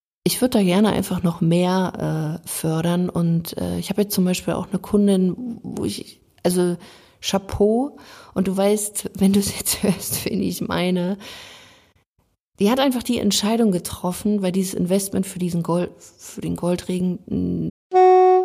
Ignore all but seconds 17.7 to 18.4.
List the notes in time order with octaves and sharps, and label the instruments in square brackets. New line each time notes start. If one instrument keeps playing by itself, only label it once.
[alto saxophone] F#4